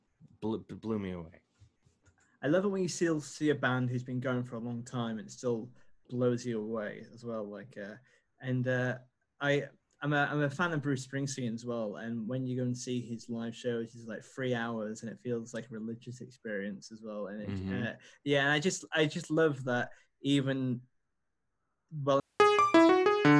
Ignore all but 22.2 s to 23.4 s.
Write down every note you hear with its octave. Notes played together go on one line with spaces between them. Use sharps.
G#4
D6
E4
F#4
G#4
D3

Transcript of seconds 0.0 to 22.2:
blew, blew me away. I love it when you still see a band who's been going for a long time and still blows you away as well. Like, uh, and uh, I, I'm a, I'm a fan of Bruce Springsteen as well. And when you go and see his live shows, he's like three hours, and it feels like a religious experience as well. And it, Mhm. uh, yeah, and I just, I just love that even well